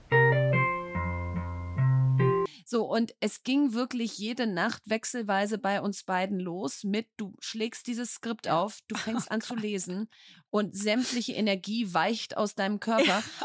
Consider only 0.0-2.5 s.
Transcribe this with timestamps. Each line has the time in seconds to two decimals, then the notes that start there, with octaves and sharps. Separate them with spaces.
0.12 C3 A#4
0.32 D5
0.53 F3 C5
0.95 F2
1.36 F2
1.78 C3
2.19 F3 G4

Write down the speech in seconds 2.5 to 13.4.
So und es ging wirklich jede Nacht wechselweise bei uns beiden los mit du schlägst dieses Skript auf, du fängst oh an Gott. zu lesen und sämtliche Energie weicht aus deinem Körper